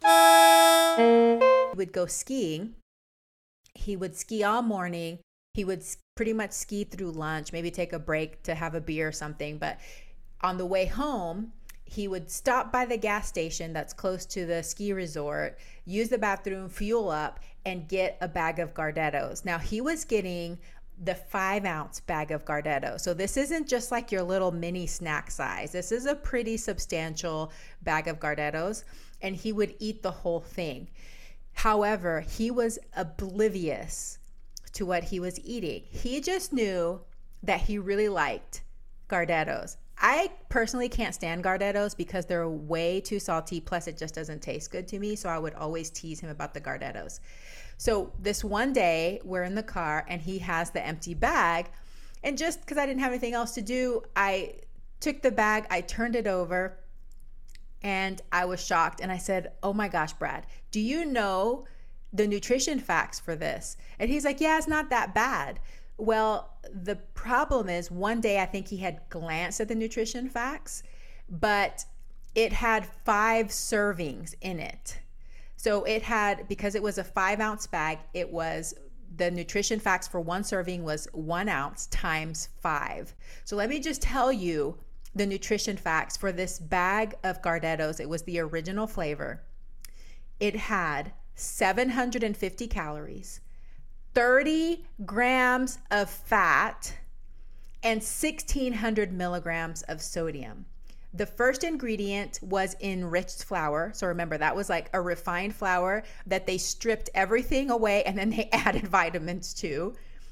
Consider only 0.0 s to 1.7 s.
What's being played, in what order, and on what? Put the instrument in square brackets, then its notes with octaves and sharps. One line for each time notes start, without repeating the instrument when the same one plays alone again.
[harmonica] E4 [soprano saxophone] G#5
[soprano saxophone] A#3
C5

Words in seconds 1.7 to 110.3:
would go skiing, he would ski all morning. He would pretty much ski through lunch, maybe take a break to have a beer or something. But on the way home, he would stop by the gas station that's close to the ski resort, use the bathroom, fuel up, and get a bag of Gardettos. Now, he was getting the five ounce bag of Gardetto. So this isn't just like your little mini snack size. This is a pretty substantial bag of Gardettos, and he would eat the whole thing. However, he was oblivious to what he was eating. He just knew that he really liked Gardettos. I personally can't stand Gardettos because they're way too salty. Plus, it just doesn't taste good to me. So I would always tease him about the Gardettos. So this one day, we're in the car and he has the empty bag. And just because I didn't have anything else to do, I took the bag, I turned it over, and I was shocked. And I said, Oh my gosh, Brad, do you know the nutrition facts for this? And he's like, Yeah, it's not that bad. Well, the problem is one day I think he had glanced at the nutrition facts, but it had five servings in it. So it had, because it was a five ounce bag, it was the nutrition facts for one serving was one ounce times five. So let me just tell you the nutrition facts for this bag of Gardettos. It was the original flavor. It had 750 calories, 30 grams of fat, and 1600 milligrams of sodium. The first ingredient was enriched flour. So remember, that was like a refined flour that they stripped everything away and then they added vitamins to.